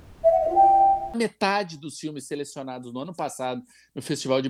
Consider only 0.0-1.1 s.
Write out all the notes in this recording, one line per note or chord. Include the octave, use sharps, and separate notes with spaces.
E5
F#5
D#5
F4
G5